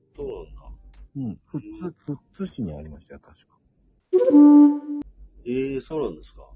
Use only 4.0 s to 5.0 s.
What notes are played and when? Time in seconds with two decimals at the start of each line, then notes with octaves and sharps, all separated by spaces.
4.13 F#4
4.19 B4
4.25 C5
4.32 D4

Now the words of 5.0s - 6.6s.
ええそうなんですか？